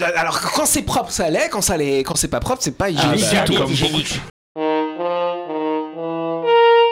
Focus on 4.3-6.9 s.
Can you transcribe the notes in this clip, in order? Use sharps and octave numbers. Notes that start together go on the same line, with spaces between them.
D#3
F3
D#3
E3
A#4